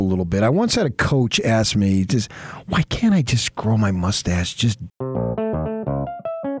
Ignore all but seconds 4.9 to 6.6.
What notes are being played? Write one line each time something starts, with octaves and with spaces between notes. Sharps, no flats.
C3
A#1
A3
D#2
A3
C#2
F5
E5
C#4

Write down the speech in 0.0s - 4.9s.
little bit. I once had a coach ask me, just why can't I just grow my mustache just